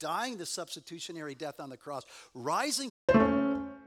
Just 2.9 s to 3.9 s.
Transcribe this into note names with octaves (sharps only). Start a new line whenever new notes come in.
C5
A3
C#4